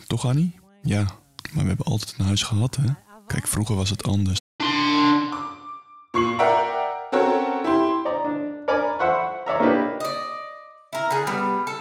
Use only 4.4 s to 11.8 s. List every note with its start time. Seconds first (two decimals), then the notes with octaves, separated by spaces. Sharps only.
4.61 D4 C6
5.32 D6
6.14 A#2 C#6 C7 F#7
6.39 A#4 D5 E5 F#5 G5 A#5
7.12 C4 C#4 F#4 A4 A#4 C#5
7.64 E4 G4 C6
8.05 D5 D#5 A#5
8.24 D4
8.68 A#4 D5 G#5 A#5 B5 D6
8.99 C5 E5 F#5 B5 C#6
9.46 C#5 D5 E5 A#5
9.60 A#3 D4 D#4 G4 B4
10.00 D5 D#5
10.93 E4 A#4
11.10 D3 G#4
11.27 G3 B3
11.67 A4